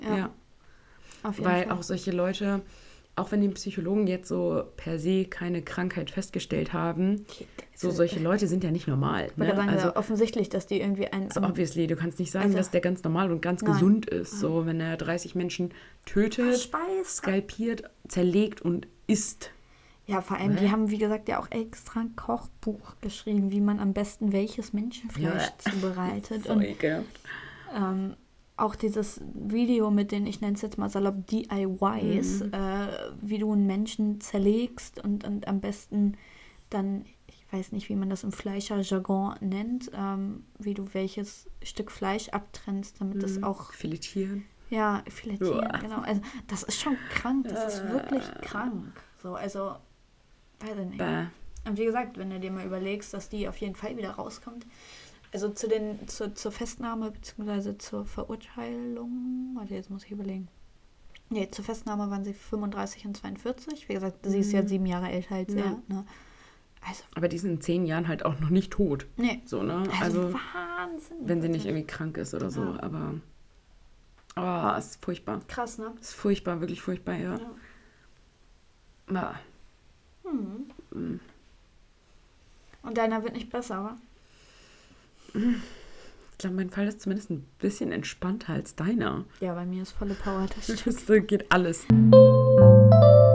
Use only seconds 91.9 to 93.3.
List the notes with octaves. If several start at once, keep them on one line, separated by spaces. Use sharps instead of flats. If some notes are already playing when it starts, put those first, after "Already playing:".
Already playing: B2 A3
C5
A2 G3
E5
D5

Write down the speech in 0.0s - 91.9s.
ja. Weil Fall. auch solche Leute, auch wenn die Psychologen jetzt so per se keine Krankheit festgestellt haben, so solche Leute sind ja nicht normal. Ne? Sagen, also offensichtlich, dass die irgendwie ein. Also obviously, du kannst nicht sagen, also, dass der ganz normal und ganz nein. gesund ist. So, wenn er 30 Menschen tötet, Verspeist. skalpiert, zerlegt und isst. Ja, vor allem, ja. die haben, wie gesagt, ja auch extra ein Kochbuch geschrieben, wie man am besten welches Menschenfleisch ja. zubereitet. Voll und, ähm, auch dieses Video mit den, ich nenne es jetzt mal salopp, DIYs, mhm. äh, wie du einen Menschen zerlegst und, und am besten dann, ich weiß nicht, wie man das im Fleischerjargon nennt, ähm, wie du welches Stück Fleisch abtrennst, damit mhm. das auch. Filetieren. Ja, filetieren, Uah. genau. Also, das ist schon krank, das ist wirklich krank. So, also, weiß ich nicht. Bäh. Und wie gesagt, wenn du dir mal überlegst, dass die auf jeden Fall wieder rauskommt, also zu den, zu, zur Festnahme bzw. zur Verurteilung, warte, jetzt muss ich überlegen. Nee, zur Festnahme waren sie 35 und 42. Wie gesagt, sie ist ja mhm. sieben Jahre älter als ja. er. Ne? Also, Aber die sind in zehn Jahren halt auch noch nicht tot. Nee. So, ne? Also, also Wahnsinn. Wenn sie nicht irgendwie krank ist oder so. Ja. Aber. Oh, ist furchtbar. Krass, ne? Ist furchtbar, wirklich furchtbar, ja. ja. ja. Hm. hm. Und deiner wird nicht besser, wa? Ich glaube, mein Fall ist zumindest ein bisschen entspannter als deiner. Ja, bei mir ist volle Power. Das, das geht alles.